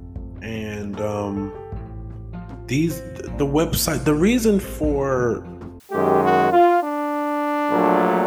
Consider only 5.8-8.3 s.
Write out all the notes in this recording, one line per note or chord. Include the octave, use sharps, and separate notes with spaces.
F#2 D#3 G#3 G4
F#4
F4
D4
A#1 A#2 F#3 A3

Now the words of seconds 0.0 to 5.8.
and um, these the website the reason for